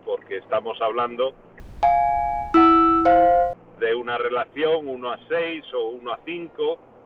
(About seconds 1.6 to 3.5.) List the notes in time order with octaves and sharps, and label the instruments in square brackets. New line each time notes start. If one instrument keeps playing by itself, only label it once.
[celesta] F5 [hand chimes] G#5
[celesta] E4 F#5 [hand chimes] E6
[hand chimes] C5 F5